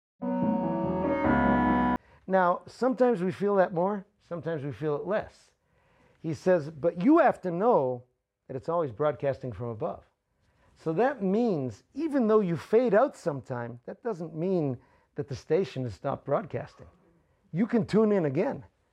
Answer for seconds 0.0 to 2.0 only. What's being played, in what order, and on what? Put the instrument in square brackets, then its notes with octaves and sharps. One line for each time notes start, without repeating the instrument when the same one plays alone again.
[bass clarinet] F#3 [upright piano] B3
[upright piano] A1
E3
E1
[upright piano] C#4 [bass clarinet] D#4
[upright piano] C#2 [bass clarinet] B3
[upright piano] B1
B1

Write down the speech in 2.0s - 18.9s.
Now, sometimes we feel that more, sometimes we feel it less. He says, but you have to know that it's always broadcasting from above. So that means, even though you fade out sometime, that doesn't mean that the station has stopped broadcasting. You can tune in again,